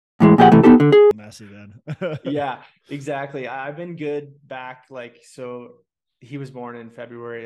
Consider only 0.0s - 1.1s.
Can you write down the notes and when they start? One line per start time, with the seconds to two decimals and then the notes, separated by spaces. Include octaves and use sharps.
0.20 A2 E3 G#3
0.38 A#2 F3 G4 G#4 C#5 F#5
0.52 C3 E3 A3
0.64 B3 C4 D#4 G4 A4
0.80 D3
0.92 G#4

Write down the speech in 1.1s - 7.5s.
messy then. yeah, exactly. I've been good back like so. He was born in February